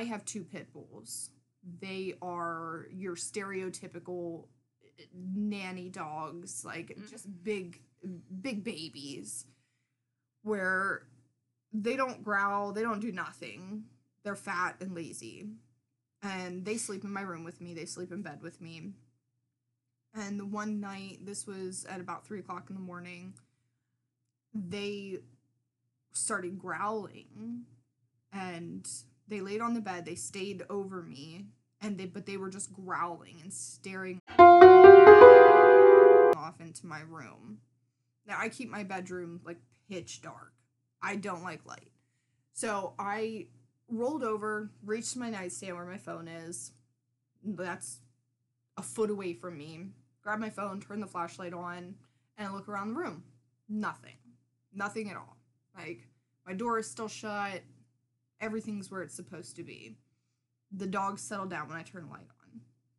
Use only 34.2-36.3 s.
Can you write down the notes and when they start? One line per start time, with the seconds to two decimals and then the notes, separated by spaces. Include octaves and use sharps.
34.39 F4
34.61 F#4
34.84 G4
35.07 G#4
35.21 B4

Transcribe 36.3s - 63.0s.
off into my room. Now I keep my bedroom like pitch dark. I don't like light. So I rolled over, reached my nightstand where my phone is. That's a foot away from me. Grab my phone, turn the flashlight on, and I look around the room. Nothing. Nothing at all. Like my door is still shut. Everything's where it's supposed to be. The dogs settle down when I turn the light on.